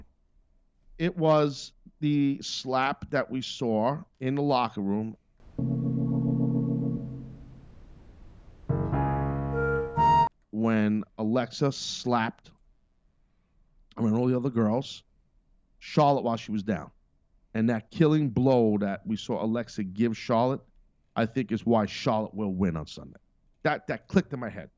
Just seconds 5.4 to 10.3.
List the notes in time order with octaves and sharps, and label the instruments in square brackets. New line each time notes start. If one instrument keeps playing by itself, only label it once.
[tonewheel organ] C3 E3 A3 A#3 C#4
[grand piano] F#1
C#2 C#3 G#5
[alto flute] A#4
[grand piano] E1 D2 [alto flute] A#5